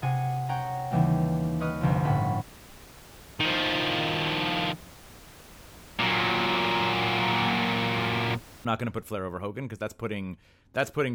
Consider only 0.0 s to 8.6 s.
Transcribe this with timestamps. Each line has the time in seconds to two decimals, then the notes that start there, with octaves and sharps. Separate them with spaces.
0.02 C3 G#4 F#5 G#5 C#7
0.49 C#4 C#5 F#5 G5 A#5
0.91 D#2 C#3 E3 G3 A#3
1.60 B4 C#5 D#5 D#6 F6 F#6
1.81 G1 C2 D3 F3
2.04 G1 A2 C#4 A4 F#5 B5
3.40 D#3 F3
5.99 A#2 F#3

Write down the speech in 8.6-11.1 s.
not going to put Flair over Hogan because that's putting that's putting